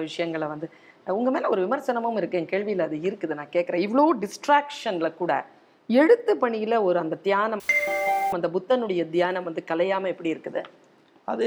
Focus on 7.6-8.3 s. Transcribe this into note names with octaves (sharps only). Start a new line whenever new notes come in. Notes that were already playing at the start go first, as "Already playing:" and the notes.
D5 C7
G4
G5